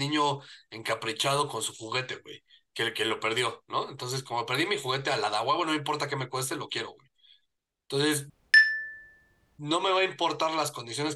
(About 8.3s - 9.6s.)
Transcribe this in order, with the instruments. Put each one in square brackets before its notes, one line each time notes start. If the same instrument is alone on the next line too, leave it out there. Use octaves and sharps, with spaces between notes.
[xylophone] A6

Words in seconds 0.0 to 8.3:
niño encaprichado con su juguete, güey, que, que lo perdió, ¿no? Entonces, como perdí mi juguete a la da huevo, no me importa que me cueste, lo quiero, güey. Entonces,